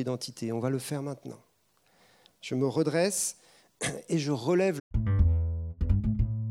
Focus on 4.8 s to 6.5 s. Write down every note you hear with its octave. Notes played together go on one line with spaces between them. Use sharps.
A2
G2
E2
E2
G2
A2
A2